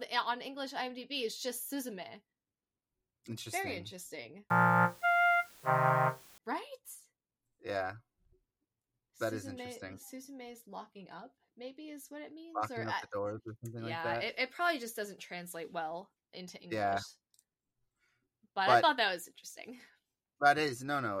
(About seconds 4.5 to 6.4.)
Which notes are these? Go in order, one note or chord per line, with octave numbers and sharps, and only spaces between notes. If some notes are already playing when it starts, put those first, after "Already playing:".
Already playing: A#2 F3
F5
C3 D#3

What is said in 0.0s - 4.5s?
the, on english imdb it's just suzume interesting very interesting